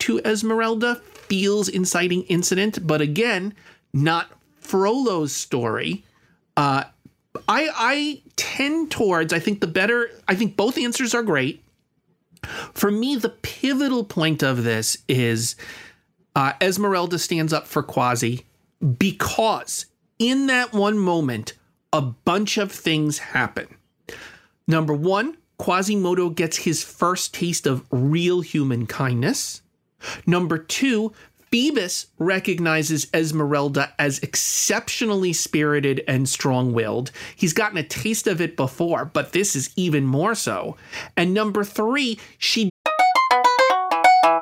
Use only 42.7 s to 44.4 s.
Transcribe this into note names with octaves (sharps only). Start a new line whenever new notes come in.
D#5
F#5
C6
B3
B4
C5
F#4
E3
F#5
E3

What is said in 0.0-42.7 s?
to Esmeralda feels inciting incident, but again, not Frollo's story, uh, I I tend towards I think the better I think both answers are great. For me, the pivotal point of this is uh, Esmeralda stands up for Quasi because in that one moment, a bunch of things happen. Number one, Quasimodo gets his first taste of real human kindness. Number two, Phoebus recognizes Esmeralda as exceptionally spirited and strong willed. He's gotten a taste of it before, but this is even more so. And number three, she